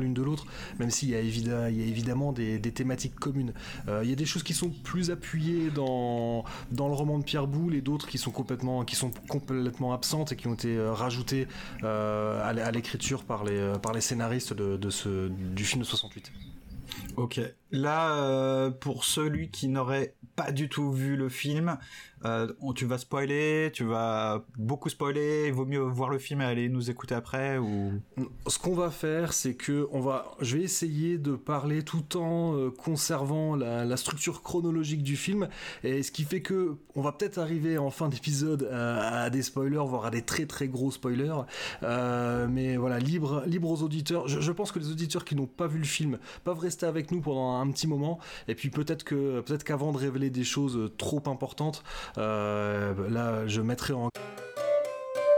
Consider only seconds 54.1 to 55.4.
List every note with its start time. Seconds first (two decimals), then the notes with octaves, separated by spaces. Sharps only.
54.15 C3 G#3
54.38 B4
54.57 D4 E4 C#5
54.85 C5
55.15 C5 D5